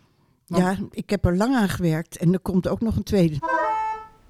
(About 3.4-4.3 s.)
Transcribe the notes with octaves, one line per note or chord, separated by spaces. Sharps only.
E4
C5
E4
D#5
A4